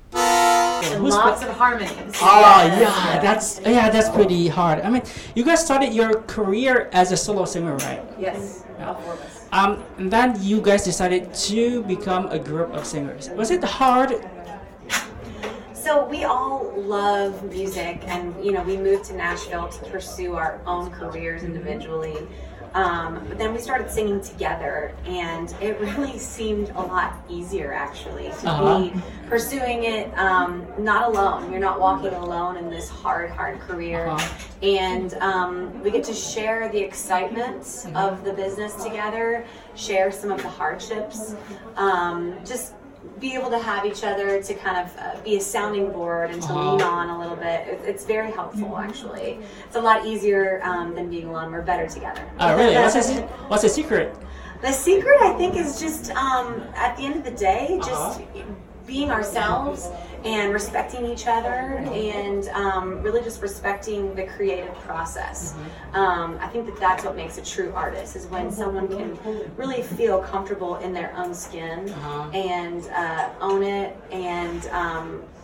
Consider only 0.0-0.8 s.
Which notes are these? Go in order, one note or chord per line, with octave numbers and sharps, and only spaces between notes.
B3 F4 A4 A#4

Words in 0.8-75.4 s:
and Who's lots pla- of harmonies. Oh yeah, that's yeah, that's pretty hard. I mean, you guys started your career as a solo singer, right? Yes, all four of us. Um, and then you guys decided to become a group of singers. Was it hard? So we all love music, and you know, we moved to Nashville to pursue our own careers individually. Um, but then we started singing together, and it really seemed a lot easier actually to Uh-huh. be pursuing it um, not alone. You're not walking alone in this hard, hard career, Uh-huh. and um, we get to share the excitement of the business together, share some of the hardships, um, just be able to have each other to kind of uh, be a sounding board and to Uh-huh. lean on a little bit. It, it's very helpful, actually. It's a lot easier um, than being alone. We're better together. Oh, really? What's the, what's the secret? The secret, I think, is just um, at the end of the day, just being ourselves and respecting each other and um, really just respecting the creative process. Um, I think that that's what makes a true artist is when someone can really feel comfortable in their own skin Uh-huh. and uh, own it and um,